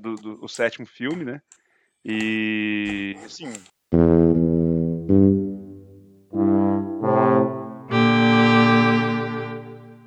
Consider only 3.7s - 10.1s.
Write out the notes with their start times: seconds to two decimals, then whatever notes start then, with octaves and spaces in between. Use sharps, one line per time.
3.93 E2
4.35 E2
5.09 G2
6.33 G2 E4
7.02 A2 C3
7.89 A#2 D3 G4